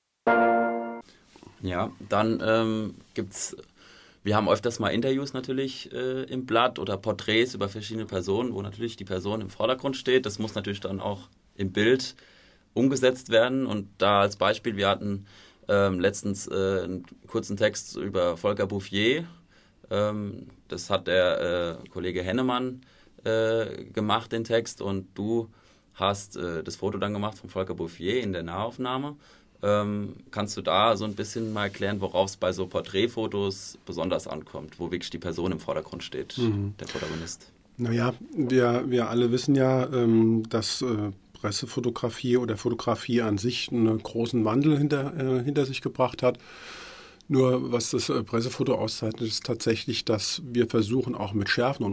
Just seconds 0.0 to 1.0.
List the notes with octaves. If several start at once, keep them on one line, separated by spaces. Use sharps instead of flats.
A#3 F4 A#4 D5 F5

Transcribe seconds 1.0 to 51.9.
Ja, dann ähm, es, wir haben öfters mal Interviews natürlich äh, im Blatt oder Porträts über verschiedene Personen, wo natürlich die Person im Vordergrund steht. Das muss natürlich dann auch im Bild umgesetzt werden. Und da als Beispiel, wir hatten ähm, letztens äh, einen kurzen Text über Volker Bouffier. Ähm, das hat der äh, Kollege Hennemann äh, gemacht, den Text, und du hast äh, das Foto dann gemacht von Volker Bouffier in der Nahaufnahme. Ähm, kannst du da so ein bisschen mal erklären, worauf es bei so Porträtfotos besonders ankommt, wo wirklich die Person im Vordergrund steht, mhm. der Protagonist? Naja, wir, wir alle wissen ja, ähm, dass äh, Pressefotografie oder Fotografie an sich einen großen Wandel hinter, äh, hinter sich gebracht hat. Nur was das äh, Pressefoto auszeichnet, ist tatsächlich, dass wir versuchen, auch mit Schärfen und